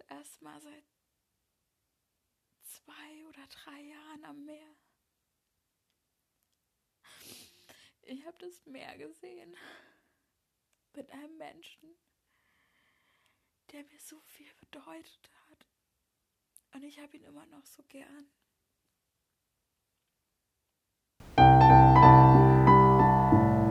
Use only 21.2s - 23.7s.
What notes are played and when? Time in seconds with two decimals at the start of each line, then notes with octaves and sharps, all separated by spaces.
21.38 C2 G5
21.61 A5
21.70 C2 G5
21.96 B5
22.02 C2 A5
22.35 G3
22.67 G3 B5
22.99 G3 A5
23.32 A2